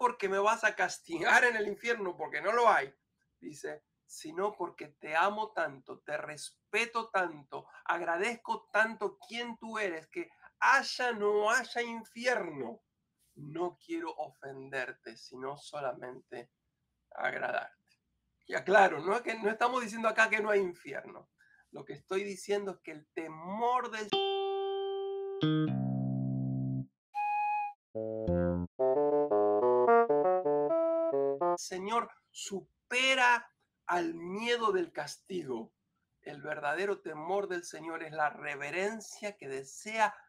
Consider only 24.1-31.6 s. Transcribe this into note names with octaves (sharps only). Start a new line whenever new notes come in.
G4
D#3
C2
G#5
A2
F2 F3
C3
D3
D3
G#2
B2
A#3
D3
F#3
D3
E4
C#3
F3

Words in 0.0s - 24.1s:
porque me vas a castigar en el infierno, porque no lo hay, dice, sino porque te amo tanto, te respeto tanto, agradezco tanto quién tú eres, que haya no haya infierno, no quiero ofenderte, sino solamente agradarte. Y aclaro, no, es que, no estamos diciendo acá que no hay infierno. Lo que estoy diciendo es que el temor del